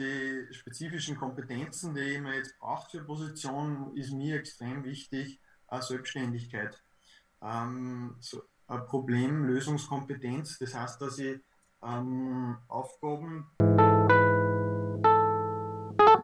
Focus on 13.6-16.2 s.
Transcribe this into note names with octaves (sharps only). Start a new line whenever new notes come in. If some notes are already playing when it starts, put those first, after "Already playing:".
Already playing: G#2 E3
A4
B4
A4
G#4
A4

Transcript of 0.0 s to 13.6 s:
den spezifischen Kompetenzen, die man jetzt braucht für Position, ist mir extrem wichtig eine Selbstständigkeit. Ähm, so eine Problemlösungskompetenz, das heißt, dass ich ähm, Aufgaben,